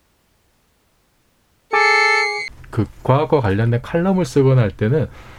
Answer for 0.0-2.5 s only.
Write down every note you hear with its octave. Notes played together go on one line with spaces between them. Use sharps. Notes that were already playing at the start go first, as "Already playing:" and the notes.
G#4 A4 G#5 D6 C7 C#7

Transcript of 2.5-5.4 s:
그 과학과 관련된 칼럼을 쓰거나 할 때는